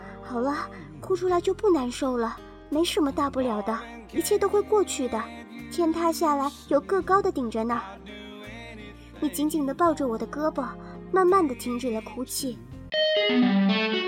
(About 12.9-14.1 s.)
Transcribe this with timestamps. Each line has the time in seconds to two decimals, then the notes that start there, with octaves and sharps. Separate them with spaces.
12.94 D#5
13.16 G#4
13.29 B3
13.42 G3
13.69 A3
13.93 F#4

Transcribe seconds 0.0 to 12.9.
好了，哭出来就不难受了，没什么大不了的，一切都会过去的。天塌下来有个高的顶着呢。你紧紧地抱着我的胳膊，慢慢地停止了哭泣。